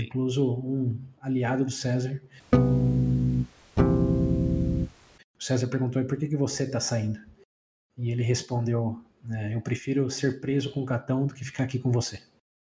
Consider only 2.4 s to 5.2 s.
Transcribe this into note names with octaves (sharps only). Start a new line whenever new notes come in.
B1 C3 B3
D#1 A#1 C3 E3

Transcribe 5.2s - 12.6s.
O César perguntou: "E por que, que você está saindo? E ele respondeu: "É, Eu prefiro ser preso com o Catão do que ficar aqui com você.